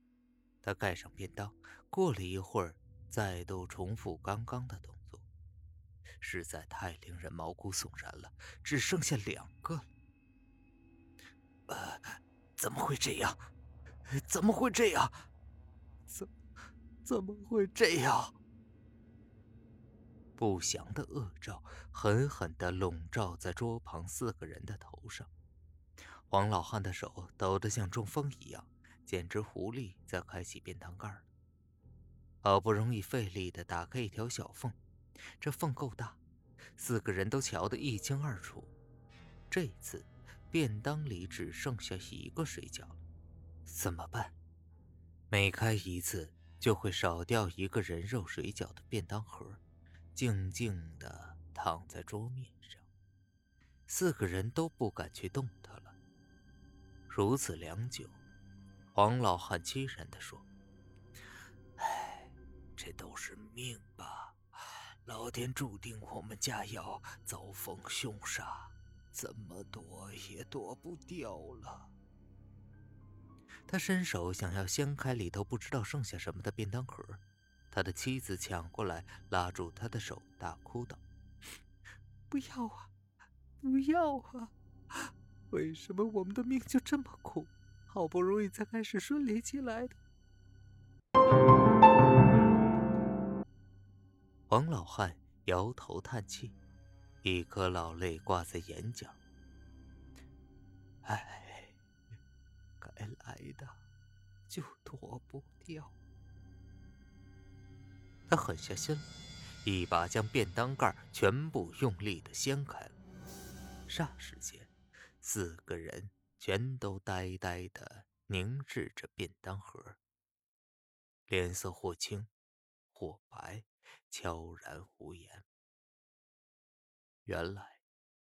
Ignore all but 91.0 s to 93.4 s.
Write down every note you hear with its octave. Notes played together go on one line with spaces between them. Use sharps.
C4 C6
C3
C2 C6
A3
C4 A5
C3
C2
A3